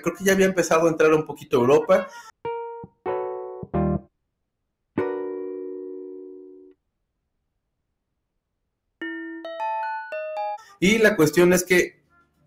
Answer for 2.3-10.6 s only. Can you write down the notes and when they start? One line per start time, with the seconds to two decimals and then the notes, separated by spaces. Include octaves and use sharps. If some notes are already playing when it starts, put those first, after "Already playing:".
2.45 A#4
3.06 F#4 A4 B4 C#5
3.74 D#2 G3 F4
4.98 D4 F#4 A#4 B4
9.02 E4
9.45 E5
9.60 A5
9.83 F#6
10.12 D#5
10.37 G#5